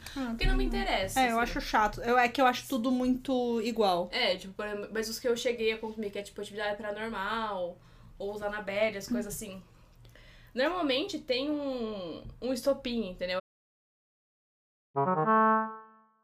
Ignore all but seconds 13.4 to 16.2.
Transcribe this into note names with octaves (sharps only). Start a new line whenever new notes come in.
C#3
F#3
D#3
A3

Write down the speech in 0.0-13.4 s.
Ah, Porque não me interessa. É, eu assim. acho chato. Eu, é que eu acho tudo muito igual. É, tipo, por exemplo, mas os que eu cheguei a consumir, que é tipo atividade paranormal, ou os Annabelle, as coisas assim. Normalmente tem um, um estopim, entendeu?